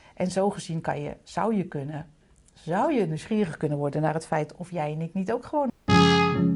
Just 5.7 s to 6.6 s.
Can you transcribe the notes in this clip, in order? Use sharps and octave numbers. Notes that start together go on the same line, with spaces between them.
F#2 C#3 F3 G#3 C#4 G#4
C#3 F3 G#3 C#4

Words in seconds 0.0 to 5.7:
En zo gezien kan je, zou je kunnen, zou je nieuwsgierig kunnen worden naar het feit of jij en ik niet ook gewoon